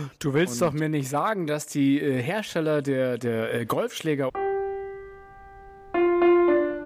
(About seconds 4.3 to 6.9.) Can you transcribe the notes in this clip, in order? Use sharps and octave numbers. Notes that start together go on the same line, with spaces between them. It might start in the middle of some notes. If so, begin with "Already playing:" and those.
G4
F4
F4
D4